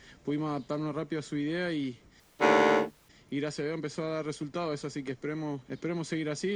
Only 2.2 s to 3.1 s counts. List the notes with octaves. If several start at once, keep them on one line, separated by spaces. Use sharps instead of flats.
D#2 A2 D3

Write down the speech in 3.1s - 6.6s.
y gracias a Dios empezó a dar resultados eso, así que esperemos, esperemos seguir así.